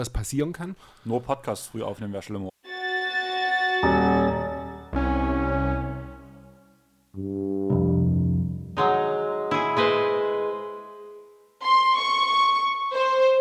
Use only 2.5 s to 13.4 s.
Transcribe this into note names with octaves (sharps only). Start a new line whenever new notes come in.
F#4 A6
D#1
C2 C#4
G2
C2 F2
F#3 G#3 D#4
E4 G#4
G#3 G#4 B4 C5
C6
C#6
C5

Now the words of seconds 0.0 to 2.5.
was passieren kann. Nur Podcast früh aufnehmen wäre schlimmer,